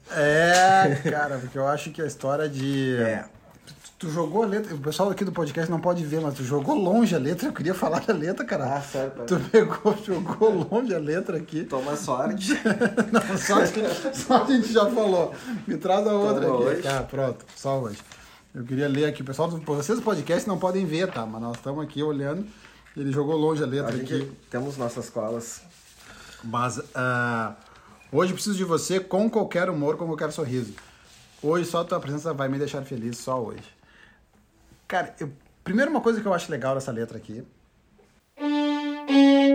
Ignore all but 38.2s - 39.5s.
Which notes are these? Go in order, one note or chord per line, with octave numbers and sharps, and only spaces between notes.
D4
C#4